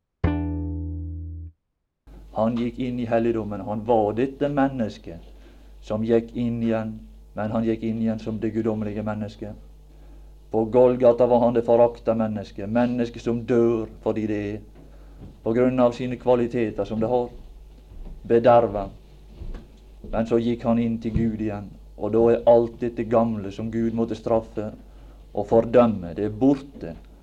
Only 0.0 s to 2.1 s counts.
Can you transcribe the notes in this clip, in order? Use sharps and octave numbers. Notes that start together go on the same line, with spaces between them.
E2 D4